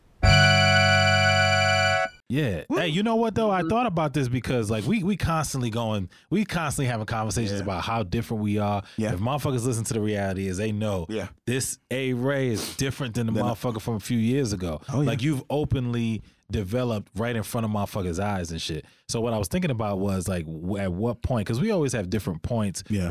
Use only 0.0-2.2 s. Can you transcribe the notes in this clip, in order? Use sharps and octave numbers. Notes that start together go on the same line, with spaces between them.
G2 D3 C#5 E5 F#5 F#6 D7